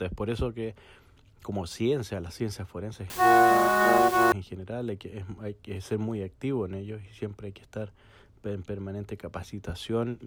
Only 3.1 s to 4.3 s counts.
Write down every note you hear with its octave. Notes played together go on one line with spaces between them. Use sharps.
A#2 F#4
G#3
A#2
A#2 F#4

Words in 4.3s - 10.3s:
en general, hay que, hay que ser muy activo en ellos y siempre hay que estar en permanente capacitación